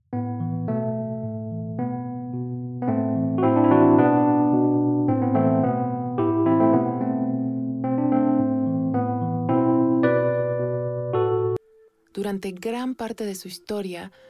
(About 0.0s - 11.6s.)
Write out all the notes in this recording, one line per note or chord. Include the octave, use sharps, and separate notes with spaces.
A2 B3
E3
B2 A3
A2
E3
B2 B3
B2
B3
A2 A3 C4
E3
F#4
A2 C4 E4
D4
E4
E3 D4 F#4
B2 B3 D4
B2
A2 C4
B3
E3 A3 C4
B2 B3
A2 E4 G4
E3 C4 E4
A3 C4
B2 B3
A3 C4
B2
B2 C4
D4
A3 C4
A2
E3
A2 B3
E3
B2 C4 E4
B2 B4 D5
B2
A2 F#4 A4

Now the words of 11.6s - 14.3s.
Durante gran parte de su historia,